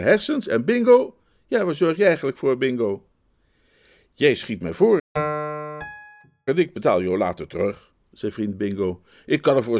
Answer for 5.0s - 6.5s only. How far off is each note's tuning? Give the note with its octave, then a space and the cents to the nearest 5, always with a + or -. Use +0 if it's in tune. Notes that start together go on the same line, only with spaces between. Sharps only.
D3 +45
G#5 +15